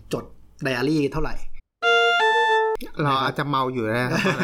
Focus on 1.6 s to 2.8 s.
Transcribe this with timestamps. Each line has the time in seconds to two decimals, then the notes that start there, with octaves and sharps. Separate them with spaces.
1.83 A#4 F5
2.20 A4 A5
2.33 A#4
2.47 A4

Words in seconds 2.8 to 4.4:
เราอาจจะเมาอยู่แล้ว